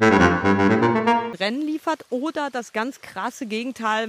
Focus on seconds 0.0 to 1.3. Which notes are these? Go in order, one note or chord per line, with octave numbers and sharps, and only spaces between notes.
A2
G2
F2
G2
G2
A2
A#2
A3
A#3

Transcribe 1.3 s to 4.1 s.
Rennen liefert. Oder das ganz krasse Gegenteil,